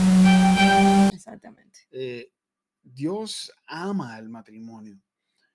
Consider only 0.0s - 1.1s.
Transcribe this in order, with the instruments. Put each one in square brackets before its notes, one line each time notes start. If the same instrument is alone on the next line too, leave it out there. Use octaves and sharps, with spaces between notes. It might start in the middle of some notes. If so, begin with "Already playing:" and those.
Already playing: [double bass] F#3
[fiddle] G5
[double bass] G3 [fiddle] G5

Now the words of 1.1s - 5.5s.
Exactamente. Dios ama el matrimonio.